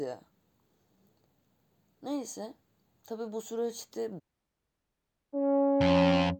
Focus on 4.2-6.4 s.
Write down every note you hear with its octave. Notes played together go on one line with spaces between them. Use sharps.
C#4
F2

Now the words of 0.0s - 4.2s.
ya. Neyse. Tabi bu süreçte